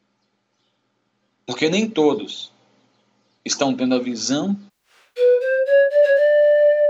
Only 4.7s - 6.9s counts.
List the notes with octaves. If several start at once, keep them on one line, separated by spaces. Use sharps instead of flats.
B4
C5
C#5
D5
C#5
D5